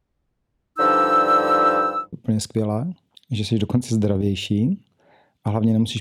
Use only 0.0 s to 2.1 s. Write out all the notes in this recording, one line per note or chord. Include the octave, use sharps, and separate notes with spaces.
G2 D3 F3 D#4 E6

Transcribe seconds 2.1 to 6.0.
úplně skvěle, že jsi dokonce zdravější a hlavně nemusíš